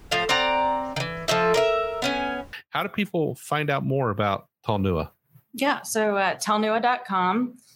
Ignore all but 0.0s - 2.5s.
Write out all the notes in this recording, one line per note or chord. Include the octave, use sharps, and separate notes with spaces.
A2 F3 C5 F5
C4 D5 F#5 A#5
D#3 E3
F3 A3 D#4 E4
A#4 D5 E5
B3 C#4 G#5